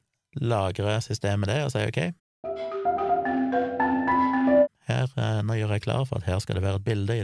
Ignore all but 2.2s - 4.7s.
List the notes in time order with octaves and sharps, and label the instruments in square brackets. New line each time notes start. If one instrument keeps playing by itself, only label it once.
[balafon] G4 [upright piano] E5
[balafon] G4
[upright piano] F5
[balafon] G4 [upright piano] G5
[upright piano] F5
[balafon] C4 [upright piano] G5
[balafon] B4 [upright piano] F5
[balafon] C4 [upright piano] A5
[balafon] C4 [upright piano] B5
[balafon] C4
[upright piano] D5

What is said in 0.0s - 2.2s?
lagrer systemet det og sier ok,